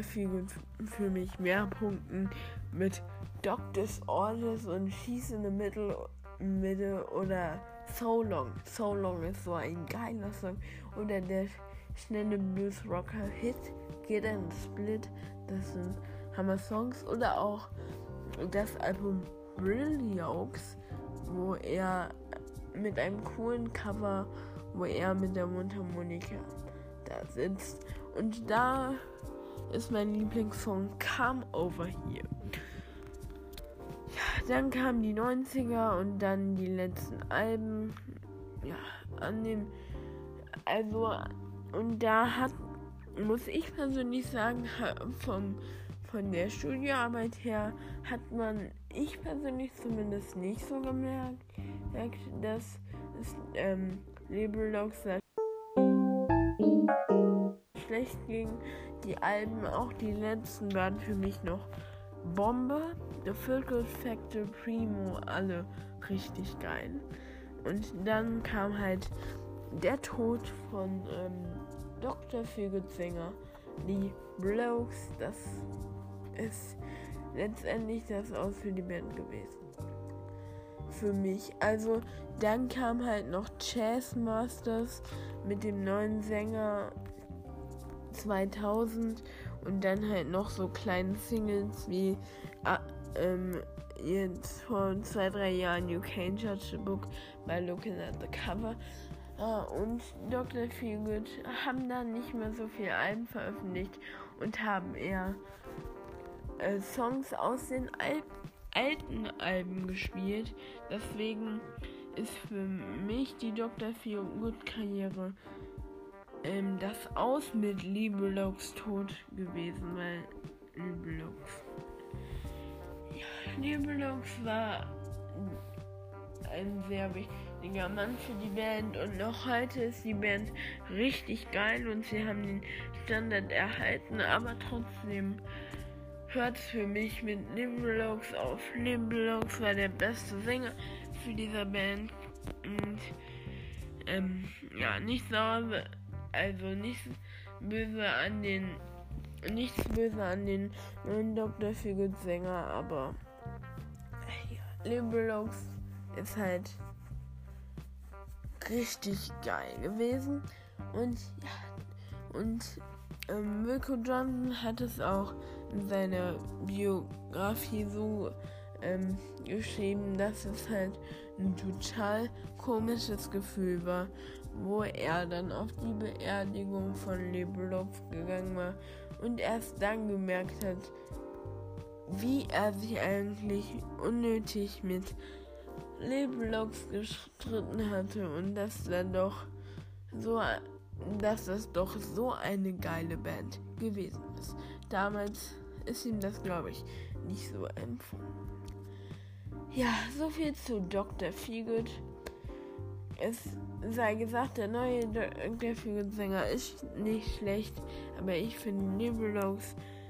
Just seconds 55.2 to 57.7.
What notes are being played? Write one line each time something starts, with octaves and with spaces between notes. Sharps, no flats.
A4
G3 C4 C5 G5
A1 E4 G#5 A5
G#3 A3 D4 D#4
C#5 D#5 F5 F#5 G#5
G3 F4 G#4 A#4 D#5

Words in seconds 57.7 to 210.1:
schlecht ging. Die Alben, auch die letzten, waren für mich noch Bombe, The Circle Factor, Primo, alle richtig geil. Und dann kam halt der Tod von ähm, Dr. Feelgood-Sänger Lee Blokes. Das ist letztendlich das aus für die Band gewesen. Für mich. Also dann kam halt noch Chess Masters mit dem neuen Sänger 2000 und dann halt noch so kleine Singles wie äh, ähm, jetzt vor zwei, drei Jahren You Can't Judge the Book by Looking at the Cover. Uh, und Dr. Feelgood haben dann nicht mehr so viele Alben veröffentlicht und haben eher äh, Songs aus den Al alten Alben gespielt. Deswegen ist für mich die Dr. Feelgood Karriere ähm, das Aus mit Liebelocks Tod gewesen, weil Liebelocks. Ja, Liebelocks war ein sehr wichtiger Mann für die Band und noch heute ist die Band richtig geil und sie haben den Standard erhalten, aber trotzdem hört für mich mit Limblox auf. Limblox war der beste Sänger für diese Band und ähm, ja, nicht sauer also nichts böse an den. Nichts böse an den neuen Dr. Feelgood Sänger, aber ja, Libelux ist halt richtig geil gewesen. Und ja, und Wilco Johnson hat es auch in seiner Biografie so ähm, geschrieben, dass es halt ein total komisches Gefühl war, wo er dann auf die Beerdigung von Lebelov gegangen war und erst dann gemerkt hat, wie er sich eigentlich unnötig mit Lebelox gestritten hatte und dass dann doch so dass das doch so eine geile Band gewesen ist. Damals ist ihm das, glaube ich, nicht so empfunden. Ja, so viel zu Dr. Feelgood. Es sei gesagt, der neue Dr. Feelgood-Sänger ist nicht schlecht, aber ich finde Nebulox